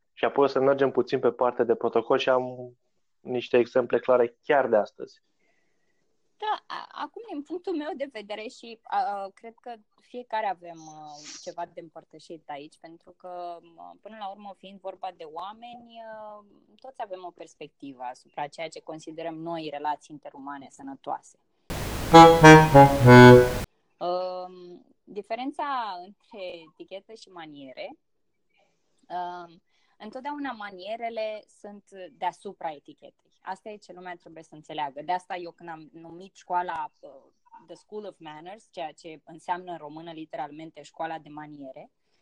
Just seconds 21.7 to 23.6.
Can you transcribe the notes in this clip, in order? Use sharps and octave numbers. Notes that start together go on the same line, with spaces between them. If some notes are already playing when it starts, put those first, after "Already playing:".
E3
D#3
C#3
B2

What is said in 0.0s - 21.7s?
Și apoi o să mergem puțin pe partea de protocol și am niște exemple clare chiar de astăzi. Da, acum, din punctul meu de vedere și uh, cred că fiecare avem uh, ceva de împărtășit aici, pentru că, uh, până la urmă, fiind vorba de oameni, uh, toți avem o perspectivă asupra ceea ce considerăm noi relații interumane sănătoase.